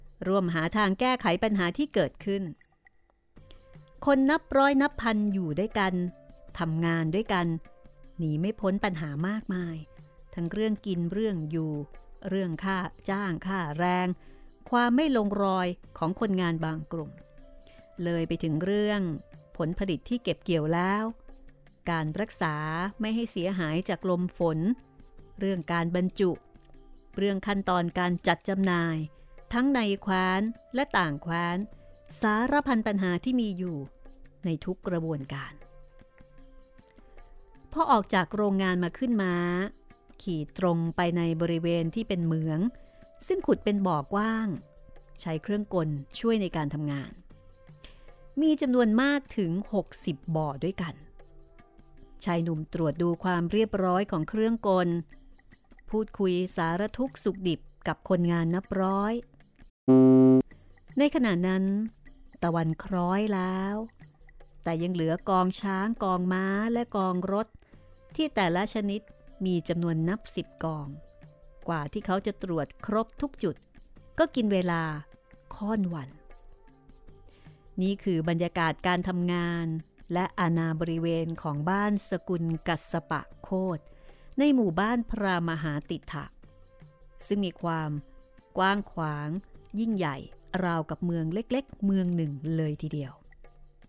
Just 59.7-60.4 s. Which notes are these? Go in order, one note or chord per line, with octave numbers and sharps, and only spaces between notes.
C3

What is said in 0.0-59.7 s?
ร่วมหาทางแก้ไขปัญหาที่เกิดขึ้นคนนับร้อยนับพันอยู่ด้วยกันทำงานด้วยกันหนีไม่พ้นปัญหามากมายทั้งเรื่องกินเรื่องอยู่เรื่องค่าจ้างค่าแรงความไม่ลงรอยของคนงานบางกลุ่มเลยไปถึงเรื่องผลผลิตที่เก็บเกี่ยวแล้วการรักษาไม่ให้เสียหายจากลมฝนเรื่องการบรรจุเรื่องขั้นตอนการจัดจำหน่ายทั้งในแคว้นและต่างแคว้นสารพันปัญหาที่มีอยู่ในทุกกระบวนการพอออกจากโรงงานมาขึ้นมา้าขี่ตรงไปในบริเวณที่เป็นเหมืองซึ่งขุดเป็นบ่อกว้างใช้เครื่องกลช่วยในการทำงานมีจำนวนมากถึง 60 บ่อด้วยกัน ชายหนุ่มตรวจดูความเรียบร้อยของเครื่องกลพูดคุยสารทุกสุขดิบกับคนงานนับร้อย